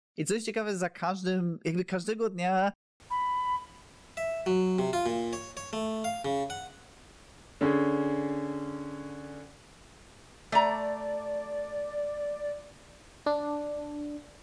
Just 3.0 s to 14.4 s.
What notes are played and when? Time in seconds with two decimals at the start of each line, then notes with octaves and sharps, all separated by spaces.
3.10 B5
4.17 E5
4.46 F#3
4.79 C3
4.93 F4
5.06 A#2
5.33 C#5
5.57 C#5
5.73 A3
6.04 F5
6.25 C#3
6.50 F#5
7.61 D3 C#4 G#4
10.52 A3 D5 A#5
13.26 D4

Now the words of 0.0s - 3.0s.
I co jest ciekawe, za każdym, jakby każdego dnia